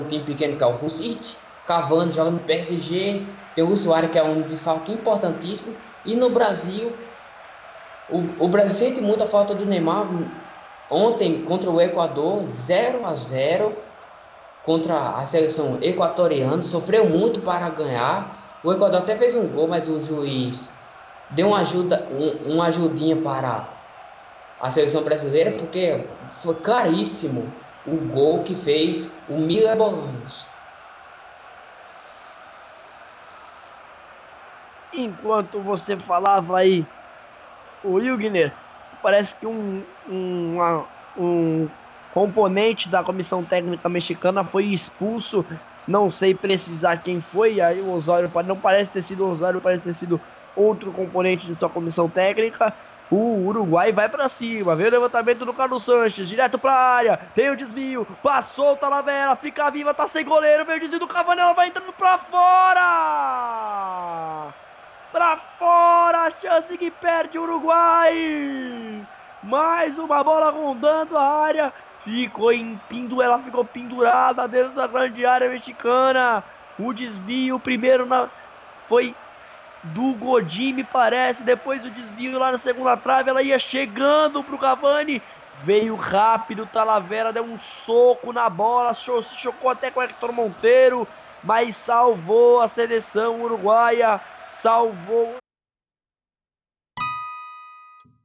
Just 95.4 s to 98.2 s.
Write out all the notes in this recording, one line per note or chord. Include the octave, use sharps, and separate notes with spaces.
B5 D#6